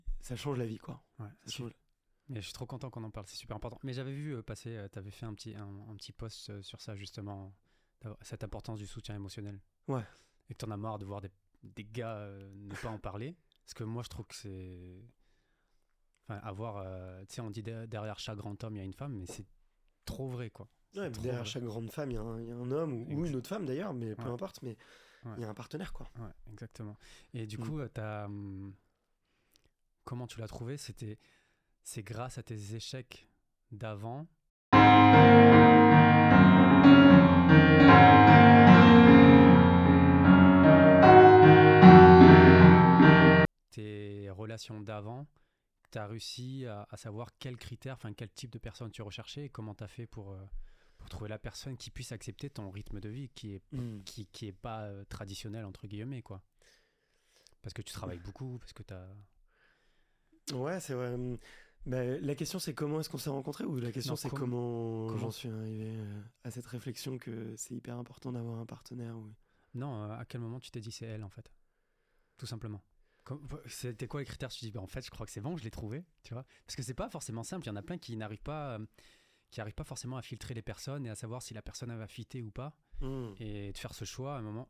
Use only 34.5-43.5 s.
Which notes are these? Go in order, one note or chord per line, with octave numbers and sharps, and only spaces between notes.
G#2 C4
D#3 A#3
G#2
D#3
F#2 C4
C4
C#3
C#4
F2 C4
D#3
C#4
G#2 C4
D#3 A#3
F2 C4
A#3
C4
C#3
F2
C#3
F#2 C#4
D#3 D#4
G#2 F#4
D#3
F2 F#4
C3
D#3
F2
C3 D#3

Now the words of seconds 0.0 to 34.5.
Ça change la vie, quoi. Ouais, Ça change- Mais je suis trop content qu'on en parle, c'est super important. Mais j'avais vu euh, passer, tu avais fait un petit, un, un petit post euh, sur ça, justement, cette importance du soutien émotionnel. Ouais. Et que tu en as marre de voir des, des gars euh, ne pas en parler. Parce que moi, je trouve que c'est. Enfin, avoir. euh, tu sais, on dit de- derrière chaque grand homme, il y a une femme, mais c'est trop vrai, quoi. Ouais, derrière chaque grande femme, il y, a un- il y a un homme ou, une autre femme d'ailleurs, mais peu Ouais. importe, mais il Ouais. y a un partenaire, quoi. Ouais, exactement. Et du Mm. coup, euh, hum, comment tu l'as trouvé? C'était, c'est grâce à tes échecs d'avant,